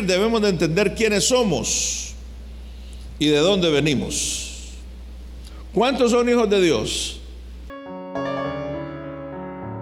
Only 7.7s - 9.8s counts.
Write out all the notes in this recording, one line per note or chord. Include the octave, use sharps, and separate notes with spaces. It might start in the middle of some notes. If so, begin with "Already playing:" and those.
Already playing: C#4 C#5
F#3
C#3 C#5
D5
C#5
D2
E4
C#4
F#3
A2